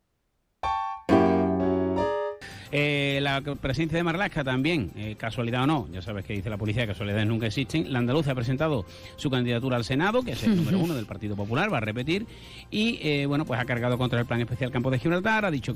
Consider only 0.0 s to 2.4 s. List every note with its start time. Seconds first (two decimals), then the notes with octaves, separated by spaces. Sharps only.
0.63 G5 A5 C#6
1.09 F#2 A#3 E4 G4
1.60 F#3 C#4
1.96 G#4 D5 A#5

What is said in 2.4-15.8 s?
eh, la presencia de Marlasca también, casualidad o no, ya sabes que dice la policía, casualidades nunca existen. La andaluza ha presentado su candidatura al Senado, que es el número uno del Partido Popular, va a repetir, y eh, bueno, pues ha cargado contra el Plan Especial Campo de Gibraltar, ha dicho